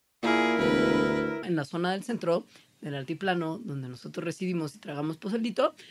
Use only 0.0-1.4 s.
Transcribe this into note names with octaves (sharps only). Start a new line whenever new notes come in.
A#2 E4 G#4 A#4
E1 D2 B4